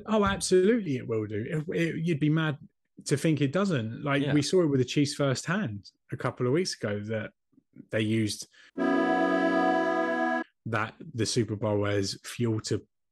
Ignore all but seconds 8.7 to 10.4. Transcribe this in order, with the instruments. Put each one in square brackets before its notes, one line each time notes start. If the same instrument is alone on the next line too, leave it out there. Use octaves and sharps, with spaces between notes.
[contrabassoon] F#2 [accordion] B3 E4